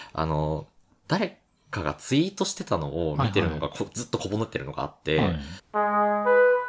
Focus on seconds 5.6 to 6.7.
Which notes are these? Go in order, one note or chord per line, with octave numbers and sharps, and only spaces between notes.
G#3
B4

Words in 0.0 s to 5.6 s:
あの、誰かがツイートしてたのを見てるのが、こずっとこぼねってるのがあって、はい。